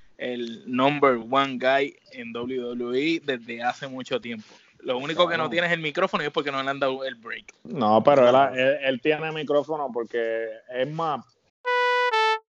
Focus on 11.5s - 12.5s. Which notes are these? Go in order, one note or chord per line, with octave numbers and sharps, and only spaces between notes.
B4
A4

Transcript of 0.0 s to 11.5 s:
el number one guy en WWE desde hace mucho tiempo. Lo único que no tiene es el micrófono y es porque no le han dado el break. No, pero él, él, tiene micrófono porque es más,